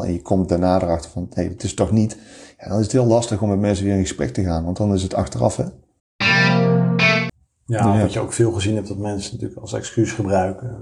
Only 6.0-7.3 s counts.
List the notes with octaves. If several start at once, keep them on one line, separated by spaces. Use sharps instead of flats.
C3 F3 G3 A#3
A3